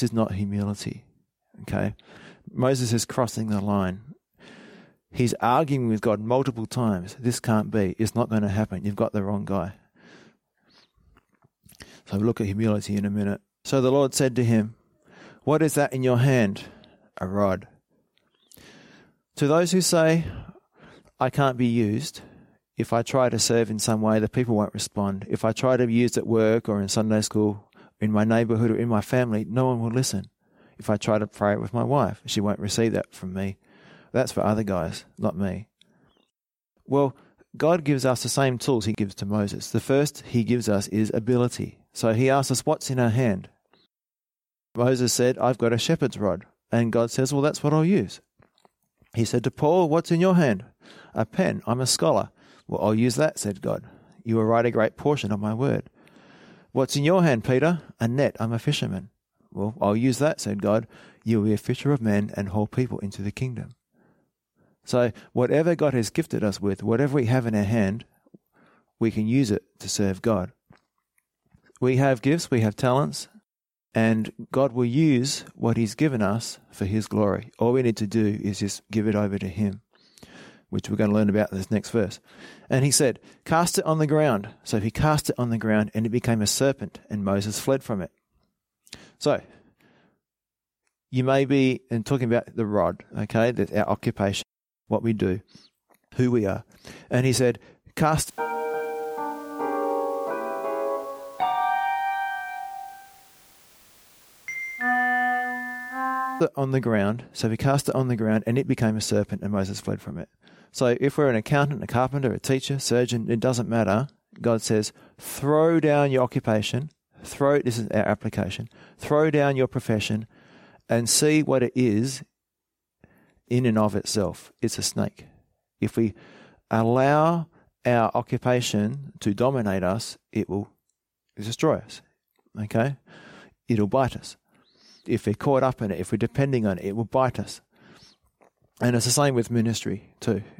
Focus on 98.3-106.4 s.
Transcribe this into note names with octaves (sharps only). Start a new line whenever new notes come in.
D#4 A#4 G5
G5
D4
C#4 G4 G#4 A#4
E4 G4 B4
E4 G#4 C#5
F#5 G5 A#5 D6
C7
B3 A6
C4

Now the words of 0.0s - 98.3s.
is not humility. Okay? Moses is crossing the line. He's arguing with God multiple times. This can't be. It's not going to happen. You've got the wrong guy. So we'll look at humility in a minute. So the Lord said to him, what is that in your hand? A rod. To those who say, I can't be used, if I try to serve in some way, the people won't respond. If I try to be used at work or in Sunday school, in my neighborhood or in my family, no one will listen. If I try to pray with my wife, she won't receive that from me. That's for other guys, not me. Well, God gives us the same tools he gives to Moses. The first he gives us is ability. So he asks us, What's in our hand? Moses said, I've got a shepherd's rod. And God says, Well, that's what I'll use. He said to Paul, What's in your hand? A pen. I'm a scholar. Well, I'll use that, said God. You will write a great portion of my word. What's in your hand, Peter? A net. I'm a fisherman. Well, I'll use that, said God. You will be a fisher of men and haul people into the kingdom. So, whatever God has gifted us with, whatever we have in our hand, we can use it to serve God. We have gifts, we have talents, and God will use what He's given us for His glory. All we need to do is just give it over to Him, which we're going to learn about in this next verse. And He said, Cast it on the ground. So He cast it on the ground, and it became a serpent, and Moses fled from it. So, You may be, and talking about the rod, okay, that's our occupation, what we do, who we are. And he said, cast